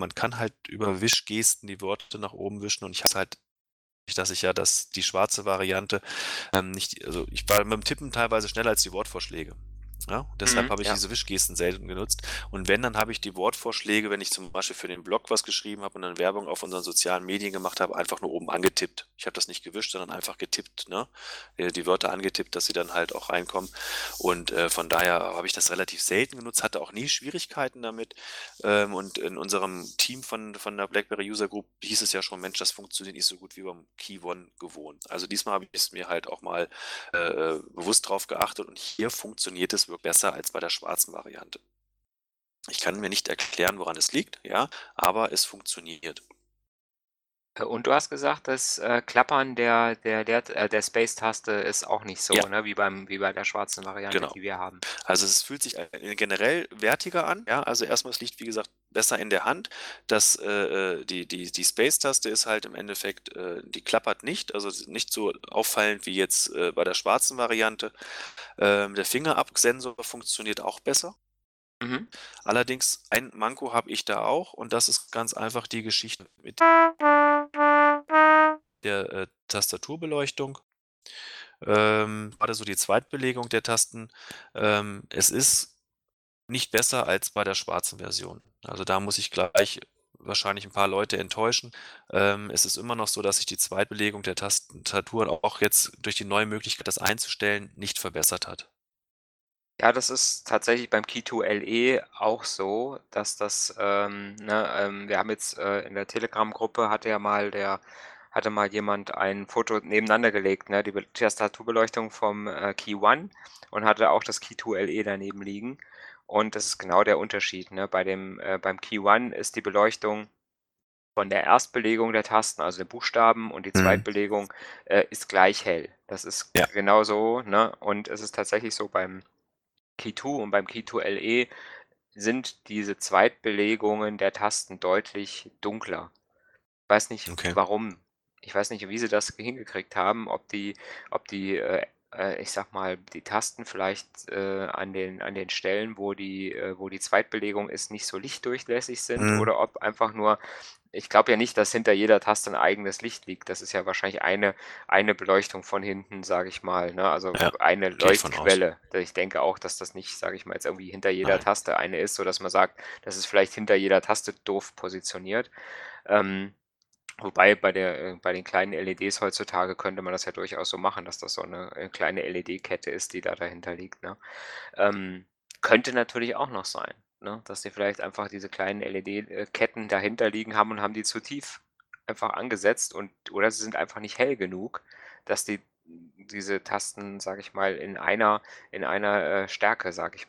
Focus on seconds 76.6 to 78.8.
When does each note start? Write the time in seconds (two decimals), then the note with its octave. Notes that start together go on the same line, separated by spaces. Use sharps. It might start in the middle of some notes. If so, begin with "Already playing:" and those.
Already playing: E4
77.02 D4
77.57 D4
78.12 D#4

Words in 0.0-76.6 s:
Man kann halt über Wischgesten die Worte nach oben wischen und ich habe halt dass ich ja das die schwarze Variante, ähm, nicht also, ich war beim Tippen teilweise schneller als die Wortvorschläge, ja? Deshalb Mhm, habe ich ja. diese Wischgesten selten genutzt. Und wenn, dann habe ich die Wortvorschläge, wenn ich zum Beispiel für den Blog was geschrieben habe und dann Werbung auf unseren sozialen Medien gemacht habe, einfach nur oben angetippt. Ich habe das nicht gewischt, sondern einfach getippt, ne? Äh, die Wörter angetippt, dass sie dann halt auch reinkommen. Und, äh, von daher habe ich das relativ selten genutzt, hatte auch nie Schwierigkeiten damit. Ähm, und in unserem Team von von der BlackBerry User Group hieß es ja schon: „Mensch, das funktioniert nicht so gut wie beim Keyone gewohnt.“ Also, diesmal habe ich's mir halt auch mal, äh, äh, bewusst drauf geachtet und hier funktioniert es wirk besser als bei der schwarzen Variante. Ich kann mir nicht erklären, woran es liegt, ja, aber es funktioniert. Äh, und du hast gesagt, das, äh, Klappern der der der äh, der Space-Taste ist auch nicht so, Ja. ne, wie beim wie bei der schwarzen Variante, Genau. die wir haben. Also, es fühlt sich, äh, generell wertiger an, ja? Also, erst mal, es liegt, wie gesagt, besser in der Hand. Das, äh, die die die Space-Taste ist halt im Endeffekt, die klappert nicht, also, nicht so auffallend wie jetzt, bei der schwarzen Variante. Ähm, der Fingerabsensor funktioniert auch besser. Mhm. Allerdings ein Manko habe ich da auch und das ist ganz einfach die Geschichte mit